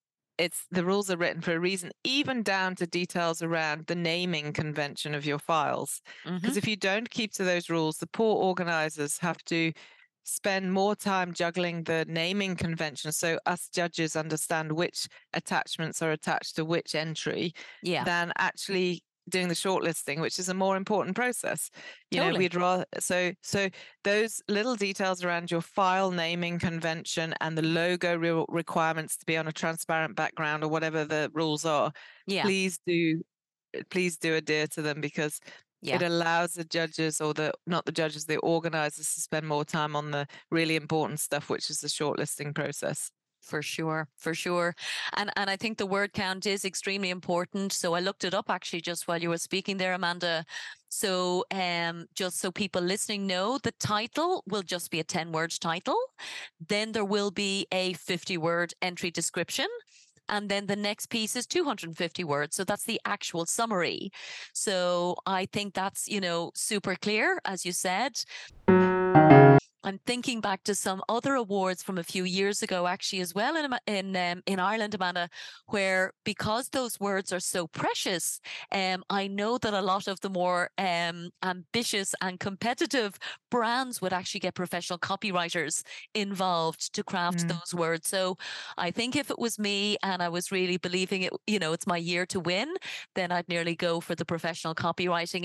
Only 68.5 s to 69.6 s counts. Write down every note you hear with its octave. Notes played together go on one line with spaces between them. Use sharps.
F#3
D#3
C#3